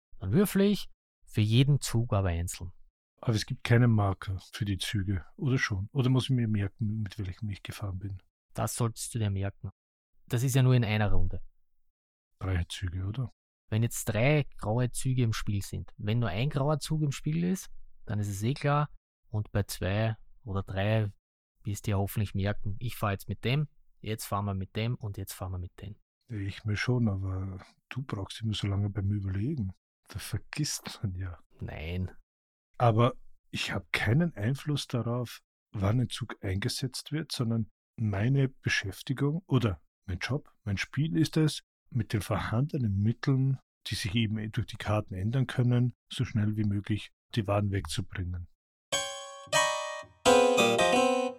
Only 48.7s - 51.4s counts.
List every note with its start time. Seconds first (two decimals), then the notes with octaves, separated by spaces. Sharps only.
48.93 C#5 G5 C6 C#6
49.53 D5 D#5 G5 A#5 B5 C#6
50.26 B3 C4 G#4 B4 F5 G5
50.58 A#2 G3 D6 D#6
50.79 F3 G4 D#5
50.93 B3 C4